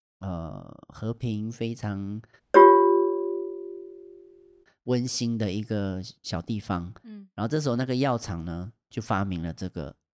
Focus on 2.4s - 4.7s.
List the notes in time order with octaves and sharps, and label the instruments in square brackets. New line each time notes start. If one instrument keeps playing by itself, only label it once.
[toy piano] F4 G4 C#5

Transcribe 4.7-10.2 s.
温馨的一个小地方。嗯然后这时候那个药厂呢，就发明了这个